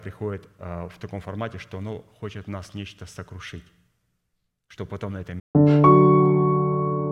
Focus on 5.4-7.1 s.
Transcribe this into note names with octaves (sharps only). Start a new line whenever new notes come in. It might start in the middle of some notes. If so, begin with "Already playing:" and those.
D3
F#3 C#6